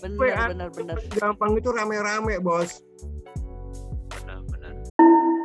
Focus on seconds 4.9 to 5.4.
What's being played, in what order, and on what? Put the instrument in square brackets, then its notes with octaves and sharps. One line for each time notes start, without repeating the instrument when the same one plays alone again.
[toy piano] E4